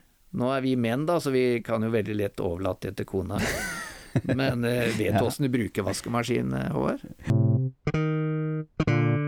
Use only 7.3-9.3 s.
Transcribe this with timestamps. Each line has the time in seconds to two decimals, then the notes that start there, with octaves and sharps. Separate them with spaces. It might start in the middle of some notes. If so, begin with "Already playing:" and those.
Already playing: A2 C3
7.87 D3
7.94 D#3
8.80 D#3
8.87 A#2 D3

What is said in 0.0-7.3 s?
Nå er vi menn, da, så vi kan jo veldig lett overlate det til kona. Men eh, vet du åssen du bruker vaskemaskin, Håvard?